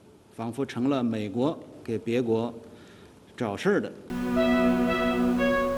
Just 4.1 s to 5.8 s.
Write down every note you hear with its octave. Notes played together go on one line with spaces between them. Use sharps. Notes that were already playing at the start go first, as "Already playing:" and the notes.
Already playing: F#3 B3
E5
E5
C#5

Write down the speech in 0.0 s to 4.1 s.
仿佛成了美国给别国找事儿的